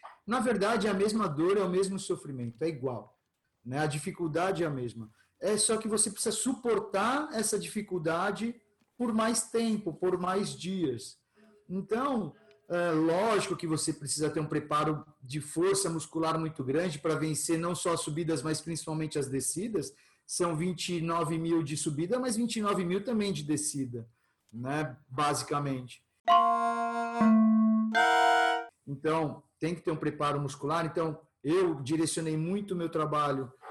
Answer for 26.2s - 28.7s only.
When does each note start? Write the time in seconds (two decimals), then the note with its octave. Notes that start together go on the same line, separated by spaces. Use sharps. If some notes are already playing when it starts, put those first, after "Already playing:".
26.28 A#3 F5 C6 C#6
27.21 A3
27.95 E4 A#4 F5 F#5 G6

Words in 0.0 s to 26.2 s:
Na verdade, é a mesma dor, é o mesmo sofrimento, é igual. Né? A dificuldade é a mesma. É só que você precisa suportar essa dificuldade por mais tempo, por mais dias. Então, é lógico que você precisa ter um preparo de força muscular muito grande para vencer não só as subidas, mas principalmente as descidas. São 29 mil de subida, mas 29 mil também de descida né, basicamente.